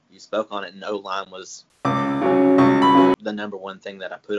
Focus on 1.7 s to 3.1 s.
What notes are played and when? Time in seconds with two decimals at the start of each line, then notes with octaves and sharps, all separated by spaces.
1.85 C#2 D6
2.21 C#3 F#3 C#4
2.58 C#2 C#6
2.82 B5
2.95 C#3 F#3 C#4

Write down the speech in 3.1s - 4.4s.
the number one thing that I put